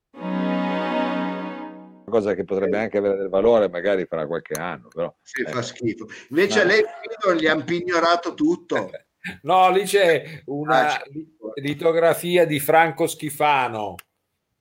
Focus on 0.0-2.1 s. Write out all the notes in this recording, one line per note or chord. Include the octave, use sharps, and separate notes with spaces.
F#3 B3 C#4 D#4 G#4